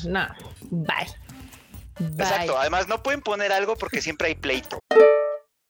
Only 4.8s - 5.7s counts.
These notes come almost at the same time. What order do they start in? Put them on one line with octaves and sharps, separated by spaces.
D#5 A4 D5